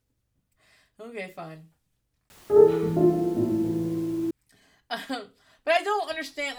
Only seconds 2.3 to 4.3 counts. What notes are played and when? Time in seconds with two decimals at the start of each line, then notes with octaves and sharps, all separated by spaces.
2.50 G#4
2.56 E3 A4
2.82 A1
2.96 F4
3.10 E3
3.36 A2
3.64 E3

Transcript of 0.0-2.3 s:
okay, fine.